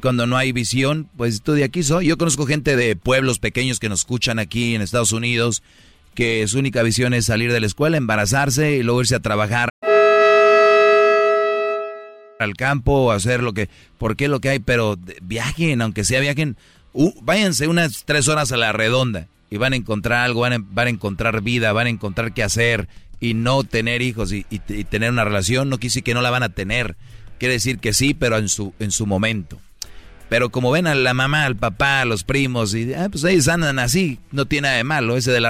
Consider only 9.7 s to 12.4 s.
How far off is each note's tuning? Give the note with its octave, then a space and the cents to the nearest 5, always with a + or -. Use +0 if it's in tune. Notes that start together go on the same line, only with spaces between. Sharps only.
G#4 +0 E5 -20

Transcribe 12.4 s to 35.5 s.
al campo o hacer lo que, porque lo que hay, pero viajen, aunque sea viajen, uh, váyanse unas tres horas a la redonda y van a encontrar algo, van a, van a encontrar vida, van a encontrar qué hacer y no tener hijos y, tener una relación no quiere decir que no la van a tener, quiere decir que sí, pero en su, en su momento. Pero como ven a la mamá, al papá, a los primos, y ah, pues ellos andan así, no tiene nada de malo. Ese de la